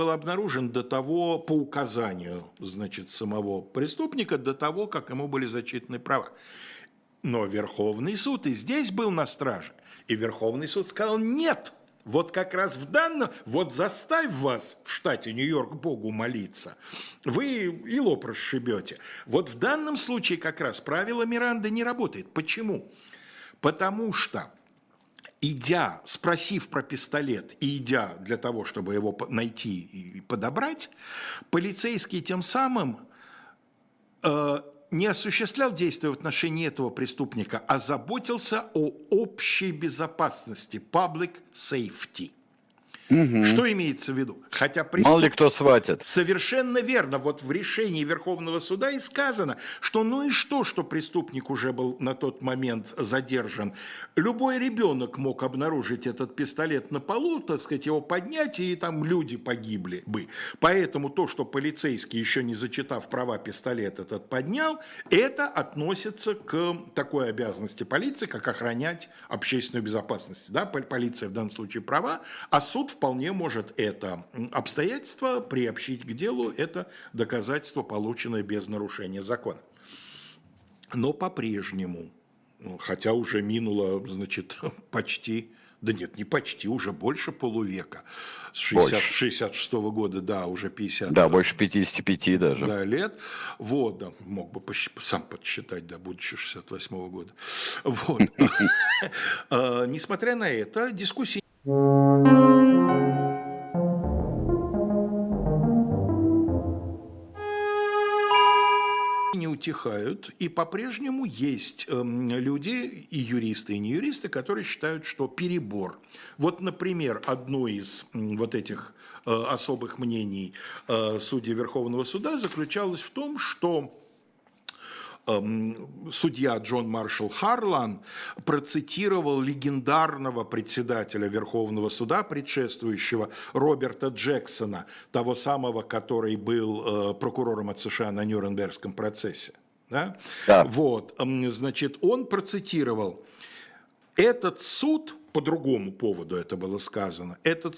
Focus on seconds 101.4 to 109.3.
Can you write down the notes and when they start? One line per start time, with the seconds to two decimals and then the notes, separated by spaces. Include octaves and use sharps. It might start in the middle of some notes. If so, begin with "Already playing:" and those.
101.64 C#3
102.25 C4
102.70 F3
102.89 C#3 F#5
103.74 F3
104.04 D2
104.19 E1
104.49 F4
104.74 G#3
104.90 G#3
105.32 G1
105.46 D#3
105.63 A#3
105.91 G2
106.09 E4
106.48 F2
107.38 G#4
108.31 B5 D7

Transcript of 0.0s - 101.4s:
был обнаружен до того, по указанию, значит, самого преступника, до того, как ему были зачитаны права. Но Верховный суд и здесь был на страже. И Верховный суд сказал, нет, вот как раз в данном, вот заставь вас в штате Нью-Йорк Богу молиться, вы и лоб расшибете. Вот в данном случае как раз правило Миранды не работает. Почему? Потому что идя, спросив про пистолет и идя для того, чтобы его найти и подобрать, полицейский тем самым э, не осуществлял действия в отношении этого преступника, а заботился о общей безопасности, public safety. Угу. Что имеется в виду? Хотя преступ... Мало ли кто схватит. Совершенно верно. Вот в решении Верховного суда и сказано, что ну и что, что преступник уже был на тот момент задержан. Любой ребенок мог обнаружить этот пистолет на полу, так сказать, его поднять, и там люди погибли бы. Поэтому то, что полицейский, еще не зачитав права, пистолет этот поднял, это относится к такой обязанности полиции, как охранять общественную безопасность. Да? Полиция в данном случае права, а суд вполне может это обстоятельство приобщить к делу, это доказательство, полученное без нарушения закона. Но по-прежнему, хотя уже минуло, значит, почти да нет, не почти, уже больше полувека. С 60, 66 -го года, да, уже 50. Да, больше 55 даже. Да, лет. Вот, да, мог бы сам подсчитать, да, будучи 68 -го года. Вот. А, несмотря на это, дискуссии